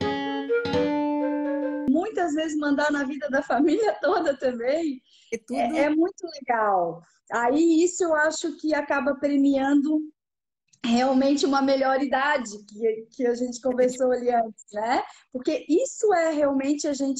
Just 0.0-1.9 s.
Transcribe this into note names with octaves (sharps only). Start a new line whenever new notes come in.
C#4 G#4
A4
A#4
C#4
D4 B4
C5
C#5
C5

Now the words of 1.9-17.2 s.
muitas vezes mandar na vida da família toda também, é, tudo... é, é muito legal. Aí isso eu acho que acaba premiando realmente uma melhor idade que, que a gente conversou ali antes, né? Porque isso é realmente a gente